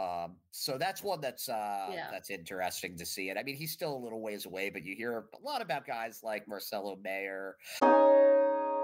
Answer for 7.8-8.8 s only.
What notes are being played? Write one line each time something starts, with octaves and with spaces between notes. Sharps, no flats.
C#4 D#4 G#4 G#5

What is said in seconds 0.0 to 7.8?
Um, so that's one that's uh Yeah. that's interesting to see. And I mean, he's still a little ways away, but you hear a lot about guys like Marcelo Mayer,